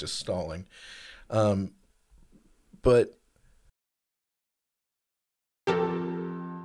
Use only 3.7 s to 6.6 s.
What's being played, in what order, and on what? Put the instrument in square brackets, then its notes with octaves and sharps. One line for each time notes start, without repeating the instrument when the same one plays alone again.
[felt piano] F2 [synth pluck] G4 A4 A#4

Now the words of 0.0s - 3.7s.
just stalling. Um, but